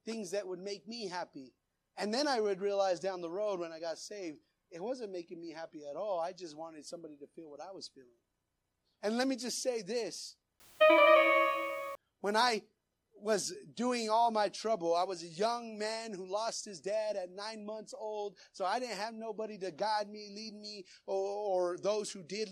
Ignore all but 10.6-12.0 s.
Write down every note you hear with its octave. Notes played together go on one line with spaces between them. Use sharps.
D#5
E4
D5
D#5
C#5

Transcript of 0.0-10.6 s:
Things that would make me happy. And then I would realize down the road when I got saved, it wasn't making me happy at all. I just wanted somebody to feel what I was feeling. And let me just say this.